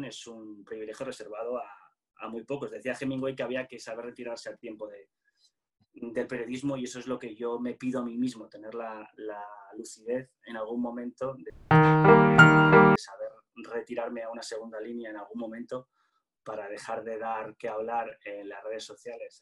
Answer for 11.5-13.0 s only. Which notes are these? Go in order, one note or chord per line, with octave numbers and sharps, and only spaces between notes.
D#3
G3 A#3
D#3 F6
G3 A#3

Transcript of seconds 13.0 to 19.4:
saber retirarme a una segunda línea en algún momento para dejar de dar que hablar en las redes sociales